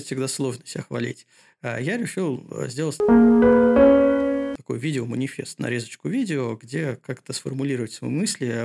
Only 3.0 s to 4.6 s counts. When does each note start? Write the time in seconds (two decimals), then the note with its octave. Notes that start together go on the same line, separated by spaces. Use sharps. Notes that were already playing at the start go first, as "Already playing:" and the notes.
Already playing: G#4
3.08 A#3
3.42 B4
3.76 C#4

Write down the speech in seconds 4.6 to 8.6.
такой видео-манифест, нарезочку видео, где как-то сформулировать свои мысли